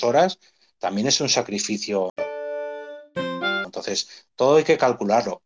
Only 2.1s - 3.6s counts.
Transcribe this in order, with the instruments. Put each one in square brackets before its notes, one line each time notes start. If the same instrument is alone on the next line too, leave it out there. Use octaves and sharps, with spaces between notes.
[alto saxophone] D4 [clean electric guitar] A4 D5
[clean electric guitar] F3 C4 [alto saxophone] C5
[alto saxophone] G3 [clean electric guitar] F4 G4 [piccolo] F5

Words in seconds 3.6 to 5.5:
Entonces, todo hay que calcularlo.